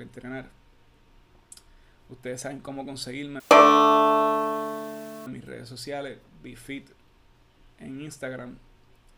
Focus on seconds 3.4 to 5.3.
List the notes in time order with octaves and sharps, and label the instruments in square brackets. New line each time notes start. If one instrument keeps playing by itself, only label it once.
[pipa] D3 A3 D5